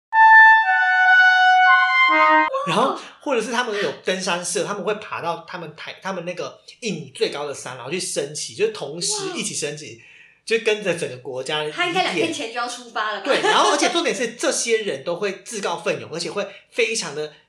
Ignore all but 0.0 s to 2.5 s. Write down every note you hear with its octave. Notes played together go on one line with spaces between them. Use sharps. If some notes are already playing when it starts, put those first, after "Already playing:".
A5
F#5
F#5
C6
D#4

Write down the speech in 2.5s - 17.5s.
然后或者是他们有登山社，他们会爬到他们台他们那个印尼最高的山，然后去升旗，就是同时一起升旗，就跟着整个国家他应该两天前就要出发了吧？对，然后而且重点是这些人都会自告奋勇，而且会非常的